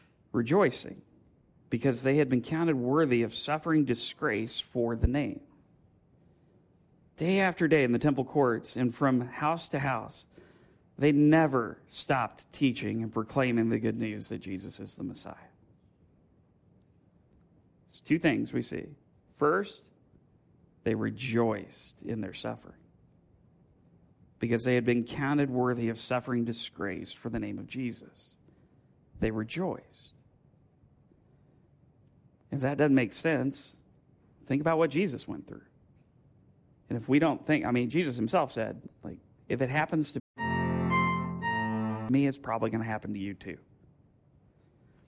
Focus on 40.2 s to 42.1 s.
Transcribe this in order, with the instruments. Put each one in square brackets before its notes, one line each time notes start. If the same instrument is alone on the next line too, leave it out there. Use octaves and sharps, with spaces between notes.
[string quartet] F2 C3 F3 A3 A#5
C6
A2 A3 A#5